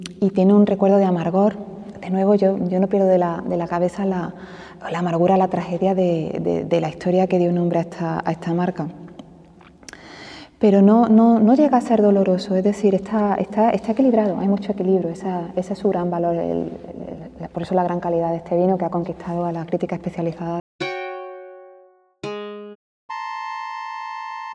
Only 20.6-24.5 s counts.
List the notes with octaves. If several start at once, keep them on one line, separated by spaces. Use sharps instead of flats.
F#4 C#5 G5
G#3
A5 A#5 C6